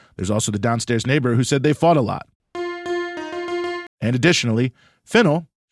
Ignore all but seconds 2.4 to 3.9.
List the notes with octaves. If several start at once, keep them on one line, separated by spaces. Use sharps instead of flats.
F4
F4
D#4
F4
F4
F4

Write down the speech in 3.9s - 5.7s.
And additionally, Fennell,